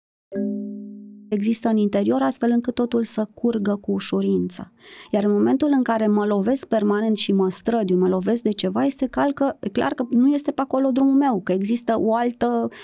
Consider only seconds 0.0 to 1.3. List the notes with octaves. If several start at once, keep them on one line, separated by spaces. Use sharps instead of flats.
G#3 C4 G4 D5